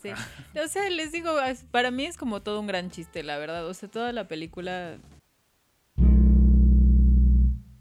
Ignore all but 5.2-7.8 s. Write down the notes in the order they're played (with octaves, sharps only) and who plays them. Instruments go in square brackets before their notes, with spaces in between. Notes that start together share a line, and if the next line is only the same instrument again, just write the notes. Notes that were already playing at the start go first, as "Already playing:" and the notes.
[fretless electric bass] B1 F3 G#3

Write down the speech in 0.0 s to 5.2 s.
de- Ah. O sea, les digo, para mí es como todo un gran chiste, la verdad. O sea, toda la película,